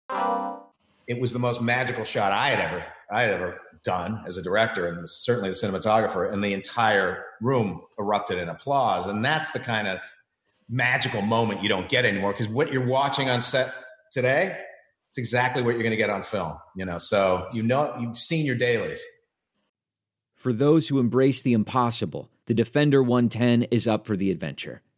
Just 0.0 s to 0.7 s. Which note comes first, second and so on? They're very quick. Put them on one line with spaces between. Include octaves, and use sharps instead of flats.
C4 G3 D4 A#3 B4